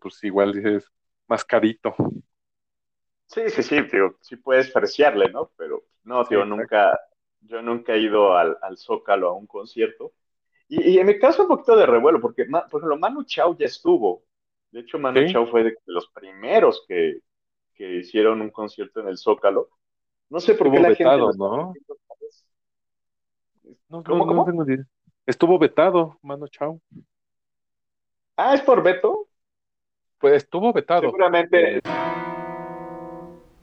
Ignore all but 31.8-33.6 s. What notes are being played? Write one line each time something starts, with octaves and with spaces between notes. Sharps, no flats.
E3 F3 B3 D#4 E4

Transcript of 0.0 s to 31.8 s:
pues igual dices más carito. Sí, sí, sí, tío, sí puedes preciarle, ¿no? Pero no, Sí, tío, nunca, yo nunca he ido al, al Zócalo a un concierto. Y, y en mi caso un poquito de revuelo, porque, por ejemplo, Manu Chao ya estuvo. De hecho, Manu Sí, Chao fue de los primeros que, que hicieron un concierto en el Zócalo. No sé por qué la gente vetado, ¿no? No, no, ¿Cómo, no cómo? tengo idea. Estuvo vetado, mano, chao. Ah, ¿es por Beto? Pues estuvo vetado. Seguramente,